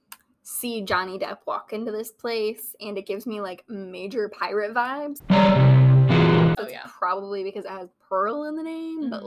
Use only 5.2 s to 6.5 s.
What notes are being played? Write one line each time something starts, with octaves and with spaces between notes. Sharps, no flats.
G3 G#3 C#5 D5 F#5 A#5
C3 E4
A#2 D3 E3 G#3 F4 F#4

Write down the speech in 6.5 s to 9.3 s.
Oh, That's yeah. probably because it has Pearl in the name, but Mhm.